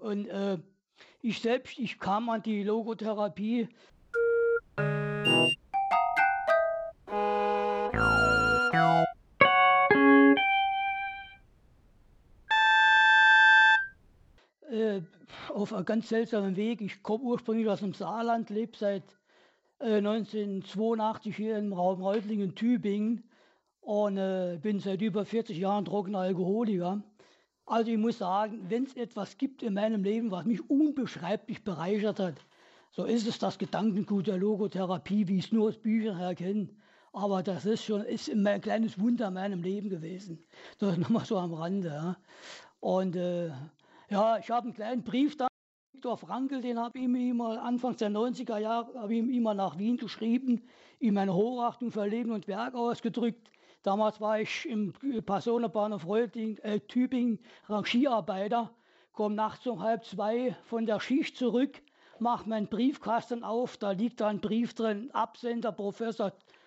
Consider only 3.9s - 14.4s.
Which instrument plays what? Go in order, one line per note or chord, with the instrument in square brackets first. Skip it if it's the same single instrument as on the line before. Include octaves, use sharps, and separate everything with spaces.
[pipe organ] A#4
[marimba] D3 [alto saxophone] G#3
[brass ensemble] B2 D#3 E3 [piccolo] F7
[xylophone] G5
F5 F#5 A5 A#5 D#6
G5 A5 F#6 G6 C7
D#5 E5 D#6 G6
[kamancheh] G#3 B4
[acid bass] A1 [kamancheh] B3 F6
[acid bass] E3 [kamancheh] F5 F#5
[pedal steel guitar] C#5 F#5
C#4 G#4
G5
[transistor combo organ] A5 [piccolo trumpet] G6